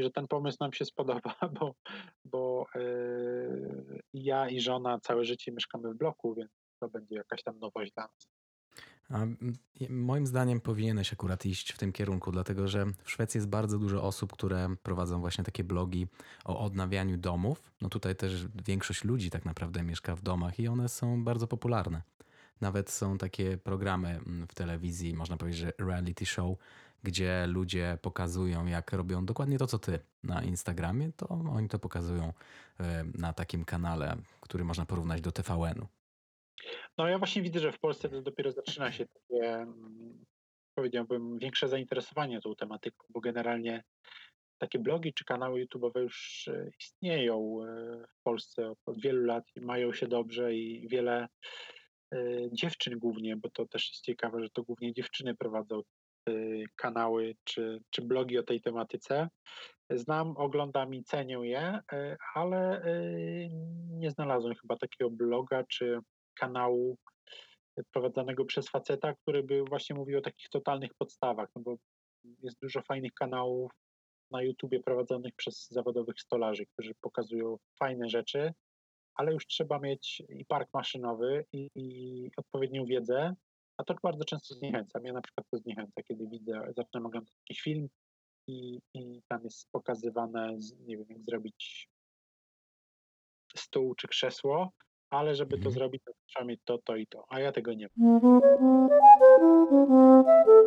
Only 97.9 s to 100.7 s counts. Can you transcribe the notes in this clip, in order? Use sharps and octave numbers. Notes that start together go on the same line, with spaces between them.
A#3
B3
C#5
C4
D5
G#5
C5
E4
C#4
C4
E5
A4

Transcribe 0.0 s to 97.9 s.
że ten pomysł nam się spodoba, bo, bo yy, ja i żona całe życie mieszkamy w bloku, więc to będzie jakaś tam nowość dla nas. A moim zdaniem powinieneś akurat iść w tym kierunku, dlatego że w Szwecji jest bardzo dużo osób, które prowadzą właśnie takie blogi o odnawianiu domów. No tutaj też większość ludzi tak naprawdę mieszka w domach i one są bardzo popularne. Nawet są takie programy w telewizji, można powiedzieć, że reality show, gdzie ludzie pokazują, jak robią dokładnie to, co ty na Instagramie, to oni to pokazują e, na takim kanale, który można porównać do TVN-u. No ja właśnie widzę, że w Polsce to dopiero zaczyna się takie, mm, powiedziałbym, większe zainteresowanie tą tematyką, bo generalnie takie blogi czy kanały YouTube'owe już e, istnieją e, w Polsce od wielu lat i mają się dobrze i wiele e, dziewczyn głównie, bo to też jest ciekawe, że to głównie dziewczyny prowadzą kanały czy, czy blogi o tej tematyce. Znam, oglądam i cenię je, ale nie znalazłem chyba takiego bloga czy kanału prowadzonego przez faceta, który by właśnie mówił o takich totalnych podstawach, no bo jest dużo fajnych kanałów na YouTubie prowadzonych przez zawodowych stolarzy, którzy pokazują fajne rzeczy, ale już trzeba mieć i park maszynowy, i, i odpowiednią wiedzę, a to bardzo często zniechęca. Mnie na przykład to zniechęca, kiedy widzę, zaczynam oglądać jakiś film i, i tam jest pokazywane, nie wiem, jak zrobić stół czy krzesło, ale żeby to mhm. zrobić, to trzeba mieć to, to i to, a ja tego nie